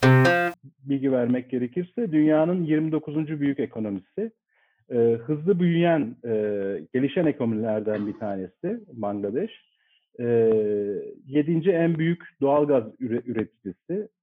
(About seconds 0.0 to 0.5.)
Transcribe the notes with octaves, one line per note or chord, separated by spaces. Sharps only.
C3
F3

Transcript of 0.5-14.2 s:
bilgi vermek gerekirse dünyanın 29. büyük ekonomisi. E, hızlı büyüyen, e, gelişen ekonomilerden bir tanesi Bangladeş. E, yedinci en büyük doğalgaz üreticisi.